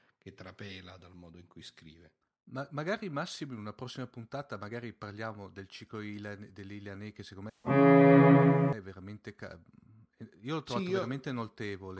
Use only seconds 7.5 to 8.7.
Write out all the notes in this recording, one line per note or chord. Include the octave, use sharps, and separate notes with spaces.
C#3 E3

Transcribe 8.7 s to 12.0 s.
me è veramente... ca- Io l'ho trovato io, veramente notevole.